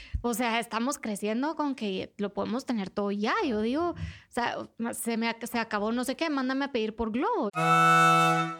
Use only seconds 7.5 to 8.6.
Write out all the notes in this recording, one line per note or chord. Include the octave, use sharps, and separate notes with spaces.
E3 F#5 E6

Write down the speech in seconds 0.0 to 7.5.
O sea, estamos creciendo con que lo podemos tener todo ya. Yo digo, o sea, se me se acabó no sé qué, mándame a pedir por globo.